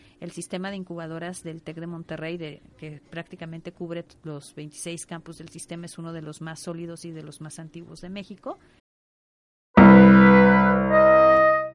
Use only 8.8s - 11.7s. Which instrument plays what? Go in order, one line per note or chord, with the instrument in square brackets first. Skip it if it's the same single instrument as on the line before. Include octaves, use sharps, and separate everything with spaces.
[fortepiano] C2 [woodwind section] B4
[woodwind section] D#5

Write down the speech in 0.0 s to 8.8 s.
El sistema de incubadoras del TEC de Monterrey, de, que prácticamente cubre los 26 campus del sistema, es uno de los más sólidos y de los más antiguos de México